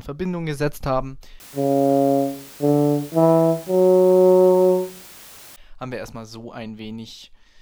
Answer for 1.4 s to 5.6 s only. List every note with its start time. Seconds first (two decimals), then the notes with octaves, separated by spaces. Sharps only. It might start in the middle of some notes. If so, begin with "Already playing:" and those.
1.56 C#3
2.61 D3
3.15 E3
3.69 F#3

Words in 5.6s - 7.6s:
haben wir erstmal so ein wenig